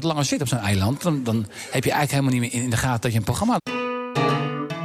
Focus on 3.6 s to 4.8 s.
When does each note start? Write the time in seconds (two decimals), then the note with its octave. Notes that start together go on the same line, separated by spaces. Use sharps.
3.67 B3 B4
4.15 C3 D#3 A#3 D4 G#4
4.29 D3 B3
4.70 E3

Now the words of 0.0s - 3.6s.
langer zit op zo'n eiland, dan, dan heb je eigenlijk helemaal niet meer in, in de gaten dat je een programma aan